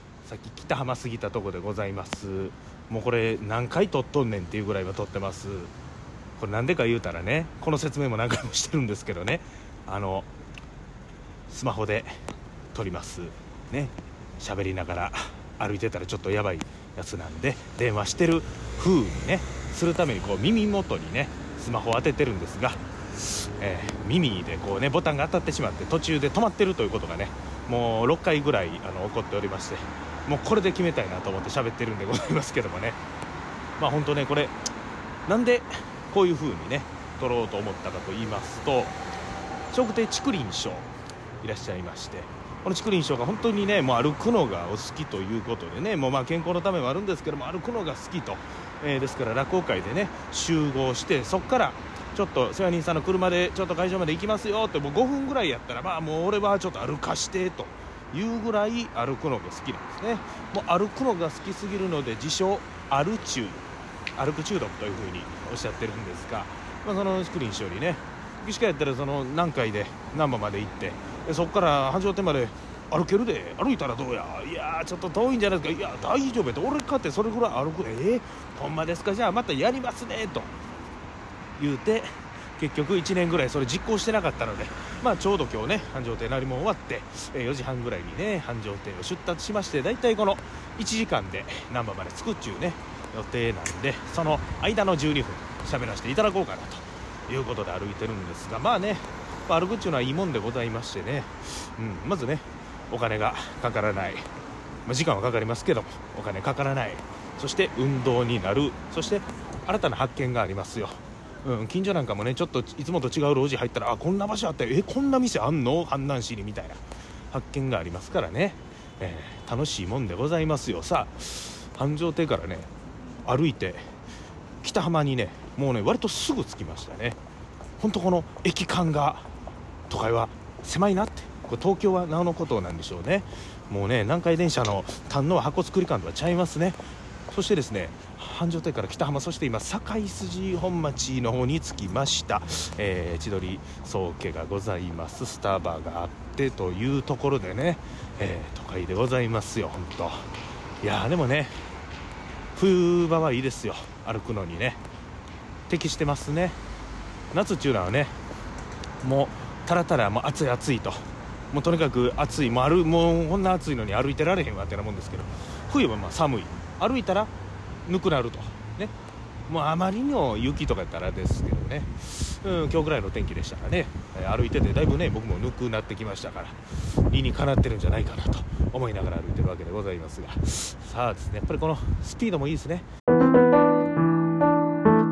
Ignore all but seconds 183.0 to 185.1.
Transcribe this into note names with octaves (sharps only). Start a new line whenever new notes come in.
E3 B3
C4
B3
D4
E3
D4
E3 A3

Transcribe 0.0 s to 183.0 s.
さっき北浜過ぎたとこでございます。もうこれ何回撮っとんねんっていうぐらいは撮ってます。これなんでか言うたらねこの説明も何回もしてるんですけどね。あのスマホで撮ります。ね。喋りながら歩いてたらちょっとやばいやつなんで電話してる風にねするためにこう耳元にねスマホを当ててるんですが、えー、耳でこうねボタンが当たってしまって途中で止まってるということがね もう6回ぐらいあの起こっておりまして もうこれで決めたいなと思って喋ってるんでございますけどもね。まあ本当ねこれなんでこういう風にね撮ろうと思ったかと言いますと笑福亭竹林師匠いらっしゃいましてこの竹林師匠が本当にねもう歩くのがお好きということでねもうまあ健康のためもあるんですけども歩くのが好きと、えー、ですから落語会でね集合してそこから ちょっと世話人さんの車でちょっと会場まで行きますよってもう5分ぐらいやったらまあもう俺はちょっと歩かしてと いうぐらい歩くのが好きなんですね。もう歩くのが好きすぎるので自称歩中歩く中毒というふうにおっしゃってるんですが、まあ、その竹林師匠にね岸川やったらその南海で難波まで行ってでそこから繁盛店まで歩けるで歩いたらどうや？いやちょっと遠いんじゃないですか。いや大丈夫やと俺かってそれぐらい歩く。えー、ほんまですか？じゃあまたやりますねと。言うて 結局1年ぐらいそれ実行してなかったので、まあ、ちょうど今日ね繁盛亭なりも終わって、え4時半ぐらいにね繁盛亭を出発しまして大体この 1時間で難波まで着くっちゅうね 予定なんでその間の12分 喋らせていただこうかなということで歩いてるんですがまあね歩くっちゅうのはいいもんでございましてね、うん、まずねお金がかからない、まあ、時間はかかりますけどもお金かからない。そして運動になる。そして新たな発見がありますよ。うん、近所なんかもねちょっといつもと違う路地入ったらあこんな場所あったよ。えこんな店あんの？阪南市にみたいな。発見がありますからね、えー、楽しいもんでございますよ。さあ繁盛亭からね歩いて北浜にねもうね割とすぐ着きましたね。本当この駅間が都会は狭いなって。これ東京はなおのことなんでしょうね。もうね南海電車の丹野箱作り館とはちゃいますね。そしてですね繁盛亭から北浜そして今堺筋本町の方に着きました、えー、千鳥宗家がございます。スターバーがあってというところでね、えー、都会でございますよ本当いやーでもね冬場はいいですよ。歩くのにね。適してますね。夏っていうのはねもうたらたらもう暑い暑いと。もうとにかく暑い。もうもうこんな暑いのに歩いてられへんわってなもんですけど。冬はまあ寒い。歩いたらぬくなると。ね。もうあまりにも雪とかやったらですけどね、うん、今日ぐらいの天気でしたらね。歩いててだいぶね僕もぬくなってきましたから理にかなってるんじゃないかなと思いながら歩いてるわけでございますが。さあですねやっぱりこのスピードもいいですね。